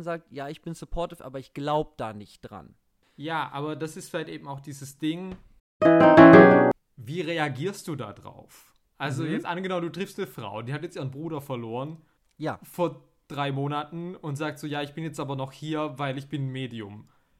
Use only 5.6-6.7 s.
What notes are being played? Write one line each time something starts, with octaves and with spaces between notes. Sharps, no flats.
E3 D#5
C4 D#4
E3 C4 C#4
B2 F#3 G4 G#4
D4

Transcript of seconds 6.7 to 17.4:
wie reagierst du da drauf? Also Mhm. jetzt angenommen, du triffst eine Frau, die hat jetzt ihren Bruder verloren Ja, vor drei Monaten und sagt so, ja, ich bin jetzt aber noch hier, weil ich bin ein Medium.